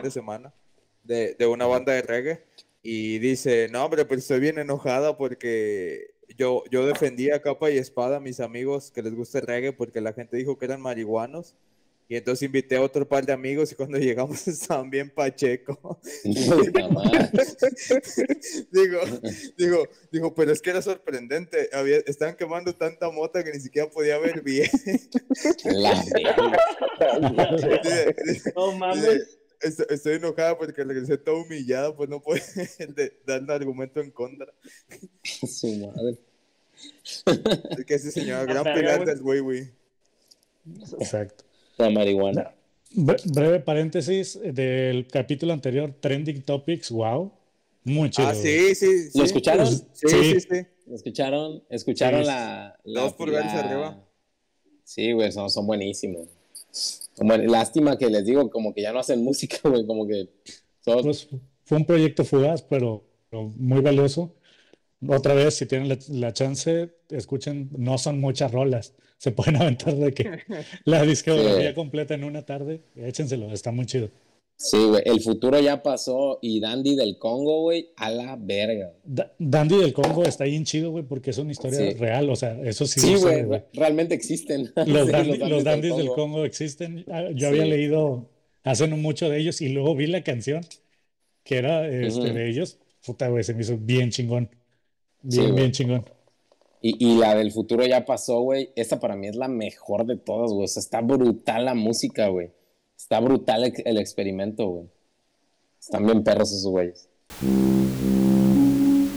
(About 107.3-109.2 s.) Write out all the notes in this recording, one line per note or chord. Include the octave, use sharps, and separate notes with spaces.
C2
C2
C#4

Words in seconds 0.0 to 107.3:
de semana de, de una banda de reggae y dice, no hombre, pero estoy bien enojada porque yo, yo defendí a capa y espada a mis amigos que les gusta el reggae porque la gente dijo que eran marihuanos y entonces invité a otro par de amigos y cuando llegamos estaban bien pacheco. Digo, digo, digo, pero es que era sorprendente. Había, estaban quemando tanta mota que ni siquiera podía ver bien. No mames. estoy, estoy enojada porque regresé toda humillada, pues no puede de- dar un argumento en contra. Su madre. Es que ese señor, gran pilar del güey, güey. Exacto. La marihuana. Bre- breve paréntesis del capítulo anterior, Trending Topics, wow. Muy chido. Ah, sí, sí. sí. ¿Lo escucharon? Sí, Sí. sí, sí. ¿Escucharon? ¿Escucharon Sí. la, la- Dos la- arriba. Sí, güey, son, son buenísimos. Como, lástima que les digo, como que ya no hacen música, güey, como que son- Pues, fue un proyecto fugaz, pero, pero muy valioso. Otra vez, si tienen la, la chance, escuchen, no son muchas rolas. Se pueden aventar de que la discografía Sí. completa en una tarde, échenselo, está muy chido. Sí, güey, el futuro ya pasó y Dandy del Congo, güey, a la verga. Da- Dandy del Congo está bien chido, güey, porque es una historia Sí. real, o sea, eso sí. Sí, güey, re- realmente existen. Los, Sí, dandy- los dandis del Congo existen. Ah, Yo había leído hace no mucho de ellos y luego vi la canción que era este, Ujú. de ellos. Puta, güey, se me hizo bien chingón. Bien, bien chingón. Y, y la del futuro ya pasó, güey. Esa para mí es la mejor de todas, güey. O sea, está brutal la música, güey. Está brutal el, el experimento, güey. Están bien perros esos güeyes.